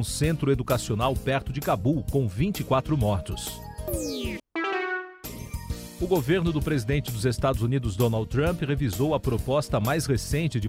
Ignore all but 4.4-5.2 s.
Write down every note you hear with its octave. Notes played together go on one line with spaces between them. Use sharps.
E4
G4
F#4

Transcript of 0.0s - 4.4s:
centro educacional perto de Cabul, com 24 mortos.